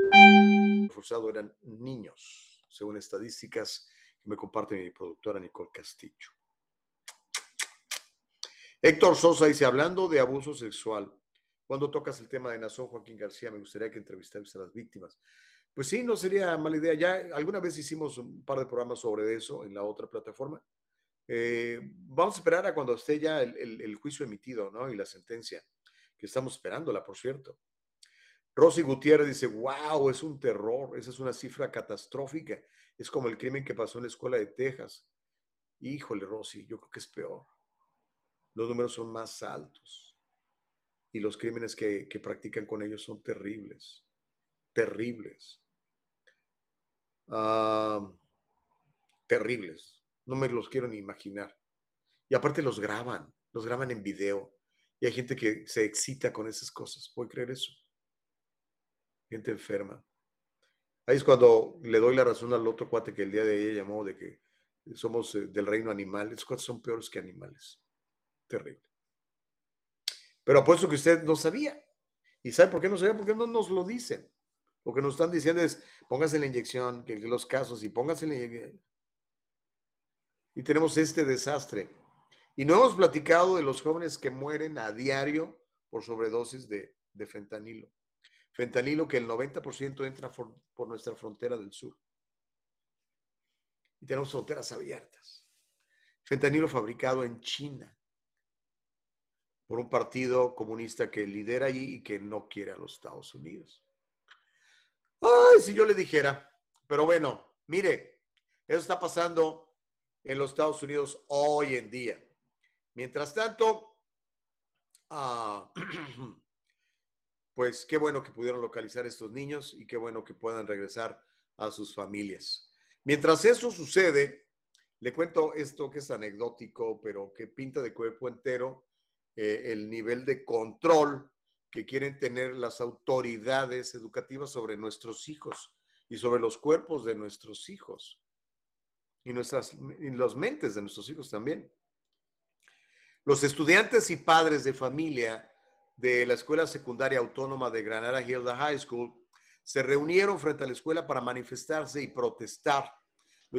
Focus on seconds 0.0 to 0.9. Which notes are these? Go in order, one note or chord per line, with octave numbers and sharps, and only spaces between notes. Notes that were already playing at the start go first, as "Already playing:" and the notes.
Already playing: G4
G#3 G5